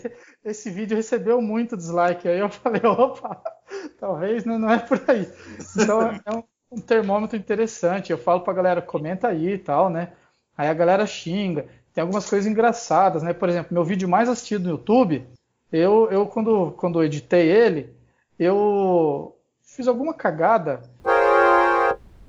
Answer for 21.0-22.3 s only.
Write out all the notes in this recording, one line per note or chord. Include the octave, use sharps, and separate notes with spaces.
F4 G#4 A#4 C5 C#5 G5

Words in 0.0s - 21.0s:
esse vídeo recebeu muito dislike. Aí eu falei, opa, talvez não, não é por aí. Então é um, um termômetro interessante. Eu falo pra galera, comenta aí e tal, né? Aí a galera xinga. Tem algumas coisas engraçadas, né? Por exemplo, meu vídeo mais assistido no YouTube, eu, eu quando, quando editei ele, eu fiz alguma cagada